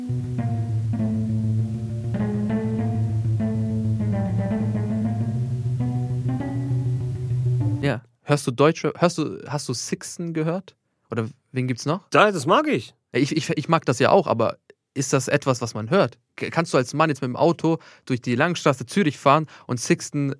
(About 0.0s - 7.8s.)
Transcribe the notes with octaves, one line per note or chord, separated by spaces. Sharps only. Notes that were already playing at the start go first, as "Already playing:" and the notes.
Already playing: B3
B2
B2
A2 A#3
A2
A2
A2
A#3
A2 A3
A2
A2
A2
A#2
A#2
A#2
A#2
G3
A#2 G#3
A#2
A#2 A3
A#2
A2 A#3
A2
A2
A2
A2 A3
A2
A2
A2
A2 G#3
A2 G3
A2 F#3
G3
A2
A3
A2 G#3
A2 G#3
A2 A3
A2 A#3
B2 A#3
B2
B2
B2
B2 B3
B2
B2
B2 C4
B2 C#4
B2
B2
B2
B2
B2
B2
B2
A2 D4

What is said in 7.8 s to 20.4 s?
Ja. Hörst du Deutschrap? Hörst du, hast du Sixten gehört? Oder wen gibt's noch? Da, das mag ich. Ich, ich, ich mag das ja auch, aber ist das etwas, was man hört? Kannst du als Mann jetzt mit dem Auto durch die Langstraße Zürich fahren und Sixten,